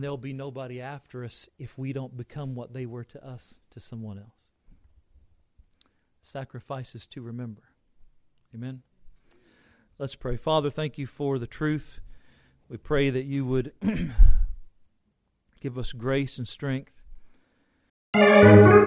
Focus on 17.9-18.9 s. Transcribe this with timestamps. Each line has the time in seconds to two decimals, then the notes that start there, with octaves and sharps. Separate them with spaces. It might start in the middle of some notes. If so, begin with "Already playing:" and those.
18.14 G#3 F5
18.21 D5
18.28 C#5
18.36 D5
18.42 G#2 B4
18.65 F#4
18.71 G#4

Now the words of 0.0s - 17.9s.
there'll be nobody after us if we don't become what they were to us, to someone else. Sacrifices to remember. Amen. Let's pray. Father, thank you for the truth. We pray that you would give us grace and strength.